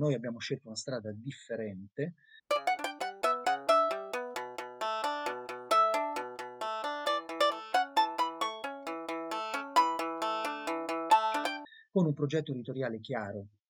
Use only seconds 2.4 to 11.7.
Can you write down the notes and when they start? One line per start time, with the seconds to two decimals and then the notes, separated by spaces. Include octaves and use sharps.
2.51 D5
2.56 C#3
2.67 F#5
2.79 D4
2.84 G5
3.00 G3 F#5
3.23 B3 E5
3.46 C#3 F#5
3.69 D4 E5
3.91 G3
4.13 B3
4.36 B2
4.58 B2
4.81 A3
5.04 D4
5.26 B2
5.49 B2
5.71 A3 E5
5.94 D4
6.16 B2
6.39 B2
6.61 A3
6.84 D4
7.06 E3 D5
7.29 E3
7.40 D5
7.52 A3
7.74 C#4 F#5
7.96 E3 A5
8.18 E3 B5
8.41 A3 C#6
8.64 C#4
8.87 E3
9.08 E3
9.31 A3
9.54 C#4
9.76 E3 B5
9.99 E3
10.22 A3
10.45 D4
10.67 E3
10.89 E3
11.11 A3 A5
11.34 D4
11.45 G5